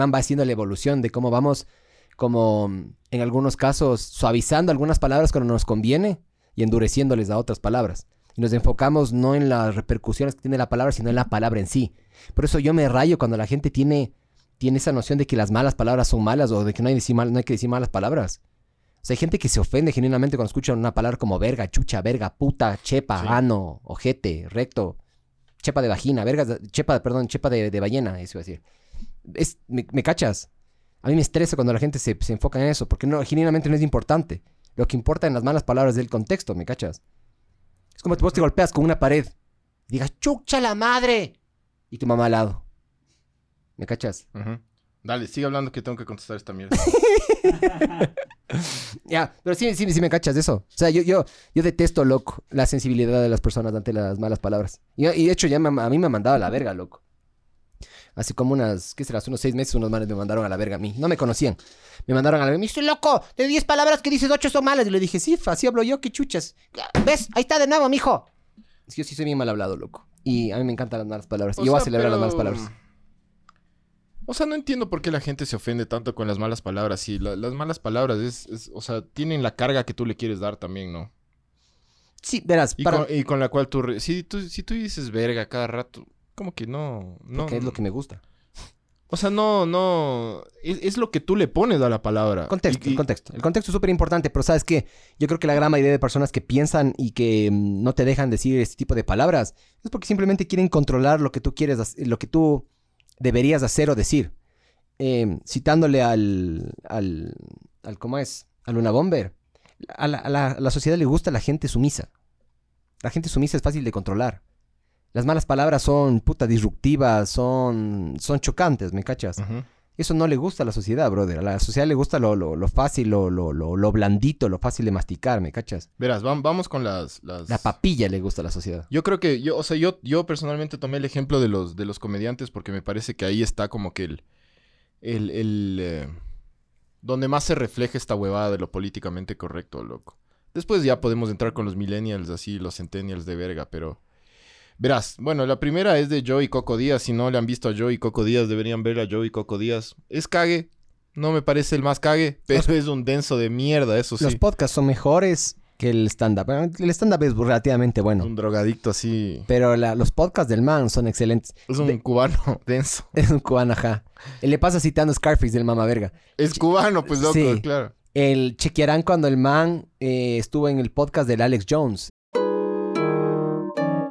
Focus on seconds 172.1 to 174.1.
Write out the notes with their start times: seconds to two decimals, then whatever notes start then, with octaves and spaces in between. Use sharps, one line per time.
172.35 G3 D#4 F4 G#4 B4
172.95 D#3 E4
173.77 D#3 F3 C#4 D#4 D5